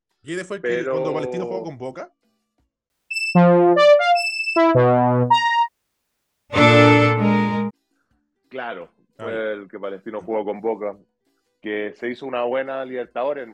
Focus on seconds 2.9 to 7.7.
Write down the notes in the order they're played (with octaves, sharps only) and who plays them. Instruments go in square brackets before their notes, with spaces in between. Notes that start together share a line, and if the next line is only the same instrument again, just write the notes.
[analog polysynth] E7
F3
D5
F5
E7
E4
B2
A#5
[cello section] A#2 D4 A4
G#3 A#4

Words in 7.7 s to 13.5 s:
Claro, ah, fue el que Palestino jugó con Boca. Que se hizo una buena Libertadores.